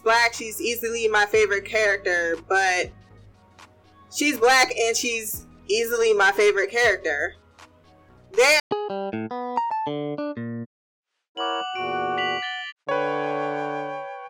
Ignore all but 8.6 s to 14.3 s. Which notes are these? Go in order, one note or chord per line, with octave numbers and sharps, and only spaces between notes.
G#4
G3
A2
B3
A#5
A5
D3
D4
A#2
E4 A#4 C#5 F#5 D6 F#7
E2 A#2 F#4 D7
B6 F7 F#7
A6 G7
D3 B4 C#5 G5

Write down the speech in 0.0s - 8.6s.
black, she's easily my favorite character, but she's black and she's easily my favorite character. They